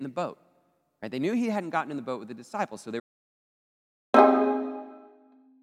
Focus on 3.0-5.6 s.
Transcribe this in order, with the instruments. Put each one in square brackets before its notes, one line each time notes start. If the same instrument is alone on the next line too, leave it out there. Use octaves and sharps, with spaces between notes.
[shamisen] C4 D#4 G#4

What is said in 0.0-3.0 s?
in the boat. Right? They knew he hadn't gotten in the boat with the disciples, so they